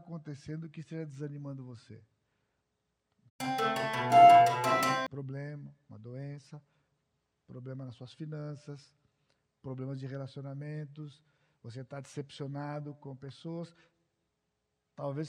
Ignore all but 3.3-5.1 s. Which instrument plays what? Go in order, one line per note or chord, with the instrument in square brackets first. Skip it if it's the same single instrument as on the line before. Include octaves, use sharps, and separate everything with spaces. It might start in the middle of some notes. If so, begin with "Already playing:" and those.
[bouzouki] C4
A3
A3
B2
[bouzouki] A4 [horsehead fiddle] F5
[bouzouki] B2
B2
[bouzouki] C4 [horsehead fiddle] E5
[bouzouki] C4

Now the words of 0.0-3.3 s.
acontecendo que esteja desanimando você. Um